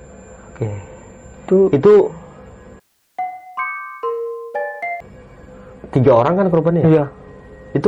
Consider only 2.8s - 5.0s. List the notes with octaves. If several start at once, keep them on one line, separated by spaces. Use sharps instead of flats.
F#5
C6 D6 D#6 G6 C#7
A#4 C6
B4 D5 G#5 A6
F5 C7